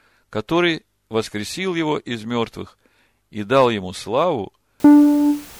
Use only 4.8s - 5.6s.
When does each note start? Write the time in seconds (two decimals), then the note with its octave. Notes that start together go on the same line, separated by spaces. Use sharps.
4.84 D4